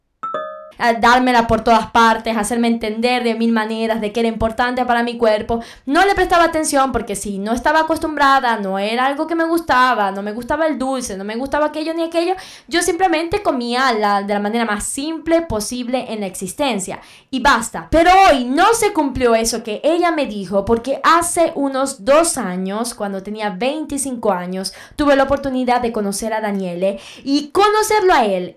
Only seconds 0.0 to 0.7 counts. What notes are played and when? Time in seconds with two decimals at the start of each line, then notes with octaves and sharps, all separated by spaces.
0.23 E6
0.34 C#5 D#5 D#6